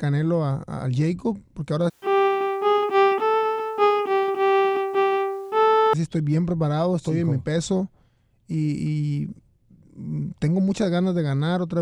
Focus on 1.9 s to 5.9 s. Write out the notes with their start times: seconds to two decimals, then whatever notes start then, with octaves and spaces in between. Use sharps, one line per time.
2.05 G4
2.63 G#4
2.92 G4
3.21 A4
3.79 G#4
4.08 G4
4.37 G4
4.95 G4
5.53 A4